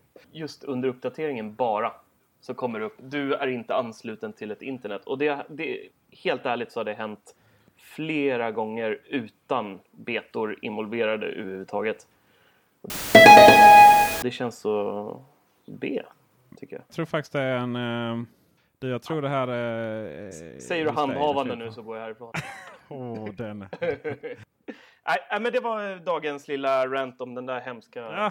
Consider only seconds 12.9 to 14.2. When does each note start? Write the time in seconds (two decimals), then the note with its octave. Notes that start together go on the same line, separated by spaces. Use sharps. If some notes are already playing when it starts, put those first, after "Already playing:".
13.15 E5
13.26 G#5
13.37 D#5
13.48 G#5